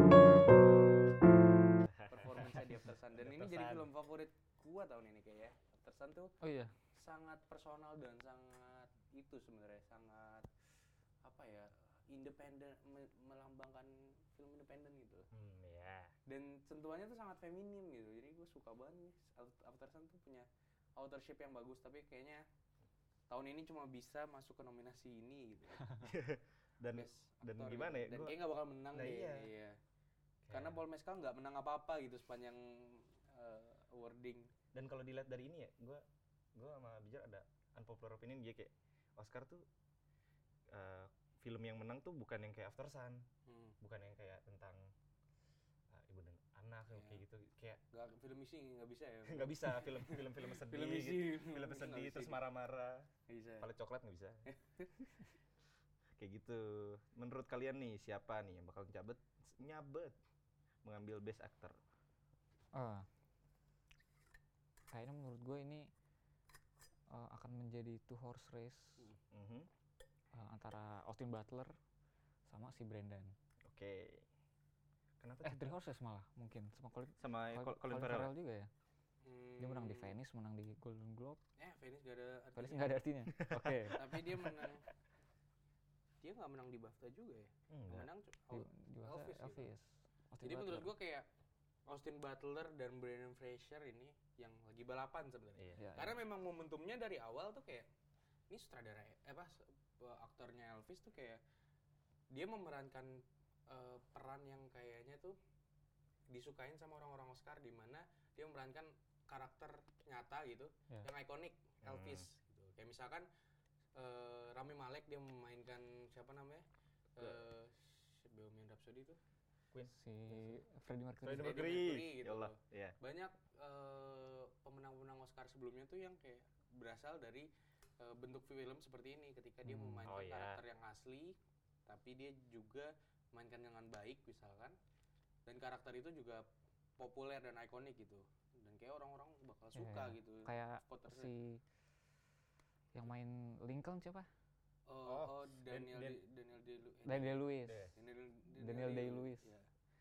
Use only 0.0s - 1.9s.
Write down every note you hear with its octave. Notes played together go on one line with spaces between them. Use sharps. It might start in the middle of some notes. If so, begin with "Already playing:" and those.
Already playing: F#2 D3 F3
C#5
B2 F#3 C5
A2 F3